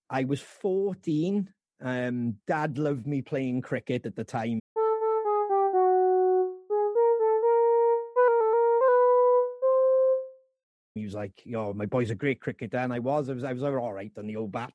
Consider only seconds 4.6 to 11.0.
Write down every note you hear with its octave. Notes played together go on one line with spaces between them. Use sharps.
A4
A4
G#4
G4
F#4
G#4
A#4
A4
A#4
B4
A#4
A4
A#4
C5
B4
C5